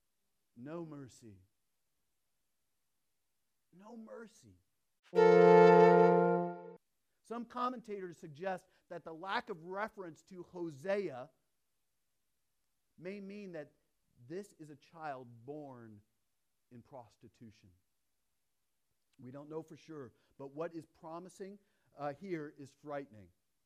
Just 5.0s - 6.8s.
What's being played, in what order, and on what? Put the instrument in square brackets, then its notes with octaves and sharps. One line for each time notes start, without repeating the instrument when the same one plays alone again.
[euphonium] F3 [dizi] A4 [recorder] A#4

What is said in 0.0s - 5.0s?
No mercy. No mercy.